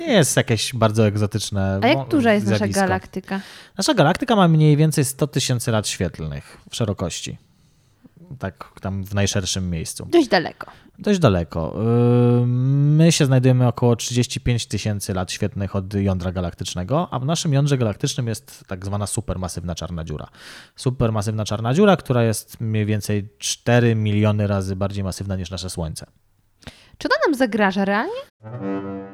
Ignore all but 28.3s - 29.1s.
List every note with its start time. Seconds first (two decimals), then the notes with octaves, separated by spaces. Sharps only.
28.43 A2
28.50 B2
28.57 G2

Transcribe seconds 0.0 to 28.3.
To nie jest jakieś bardzo egzotyczne. A jak duża jest zjawisko. nasza galaktyka? Nasza galaktyka ma mniej więcej 100 tysięcy lat świetlnych w szerokości tak tam w najszerszym miejscu. Dość daleko. Dość daleko. My się znajdujemy około 35 tysięcy lat świetnych od jądra galaktycznego, a w naszym jądrze galaktycznym jest tak zwana supermasywna czarna dziura. Supermasywna czarna dziura, która jest mniej więcej 4 miliony razy bardziej masywna niż nasze Słońce. Czy ona nam zagraża realnie?